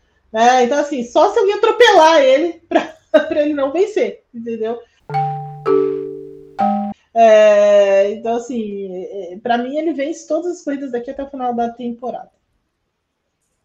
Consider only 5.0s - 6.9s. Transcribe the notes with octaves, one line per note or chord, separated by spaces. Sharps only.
D3 G5
D4 G4 A4
G#3 F#5 G5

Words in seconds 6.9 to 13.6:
É, então, assim, é, para mim, ele vence todas as corridas daqui até o final da temporada.